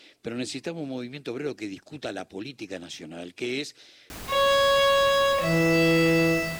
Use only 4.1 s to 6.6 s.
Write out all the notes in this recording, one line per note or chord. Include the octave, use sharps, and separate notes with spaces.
C#5
E3 E5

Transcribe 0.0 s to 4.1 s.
Pero necesitamos un movimiento obrero que discuta la política nacional, que es